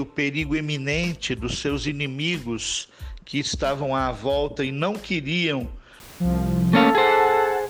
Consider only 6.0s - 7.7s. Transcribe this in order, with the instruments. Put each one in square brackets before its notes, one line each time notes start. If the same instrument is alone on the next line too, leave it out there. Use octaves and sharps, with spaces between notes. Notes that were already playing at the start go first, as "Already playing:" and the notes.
[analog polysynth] C2 F3
[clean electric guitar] A3 C#4 F5 [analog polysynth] A#3 [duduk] A4
[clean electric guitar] G#4 C5 [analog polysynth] F#5 A5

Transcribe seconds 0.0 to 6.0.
o perigo eminente dos seus inimigos que estavam à volta e não queriam